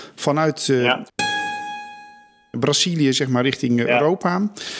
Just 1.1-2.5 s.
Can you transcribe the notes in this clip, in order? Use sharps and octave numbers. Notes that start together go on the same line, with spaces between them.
G#5